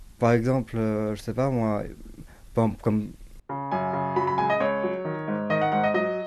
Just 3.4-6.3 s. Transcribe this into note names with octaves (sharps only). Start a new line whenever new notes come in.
C#3
F#2 G#5
C#3
F#3 B5
B5
C#2 G#5
D#5
C#2 C#5
F#3
D#3
G#2
D#3 D#5
F#5
G#2 F#5
D#5
F#3 D#5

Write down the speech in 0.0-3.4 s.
par exemple, euh, je sais pas moi, comme,